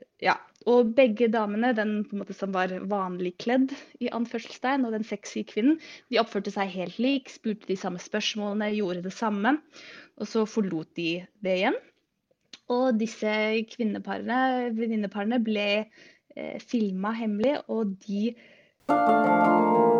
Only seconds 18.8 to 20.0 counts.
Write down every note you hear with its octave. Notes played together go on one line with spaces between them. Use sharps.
D4 F5
A3 F5
F3 F5
D#4 F4 F5
A#3
E3